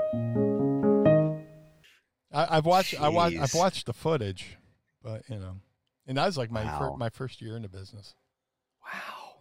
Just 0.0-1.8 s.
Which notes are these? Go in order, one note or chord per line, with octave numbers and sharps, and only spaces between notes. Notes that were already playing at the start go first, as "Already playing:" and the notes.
Already playing: D#5
A#2
G#3 C#4
C#3
G#3 C#4
D#3 D#5